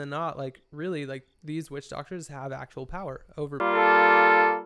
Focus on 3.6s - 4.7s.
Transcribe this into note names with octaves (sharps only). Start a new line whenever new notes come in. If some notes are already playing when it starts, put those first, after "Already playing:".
Already playing: G3 A#3 F4
A4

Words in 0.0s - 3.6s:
than not, like really, like these witch doctors have actual power over